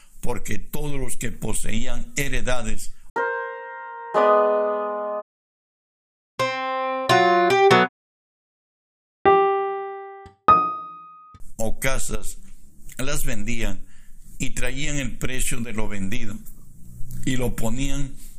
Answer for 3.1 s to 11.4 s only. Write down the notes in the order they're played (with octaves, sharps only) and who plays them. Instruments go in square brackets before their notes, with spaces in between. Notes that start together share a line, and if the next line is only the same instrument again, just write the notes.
[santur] A#4 C5
G#3 B3 D5 D#6
[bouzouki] C4
F#3 F4
G4
F#3 A3 B3
[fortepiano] G4
D#6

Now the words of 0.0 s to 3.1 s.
porque todos los que poseían heredades